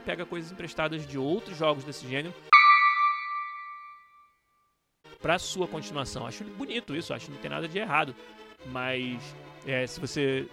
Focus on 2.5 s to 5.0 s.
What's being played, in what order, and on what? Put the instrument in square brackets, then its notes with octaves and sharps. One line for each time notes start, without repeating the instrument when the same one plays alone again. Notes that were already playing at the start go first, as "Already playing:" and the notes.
[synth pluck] D6 B6 C#7